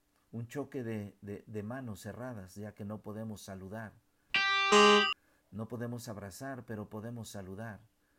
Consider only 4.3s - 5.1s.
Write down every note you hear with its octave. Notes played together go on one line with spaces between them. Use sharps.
G4
G#3 D6 D#6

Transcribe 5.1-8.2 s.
no podemos abrazar, pero podemos saludar.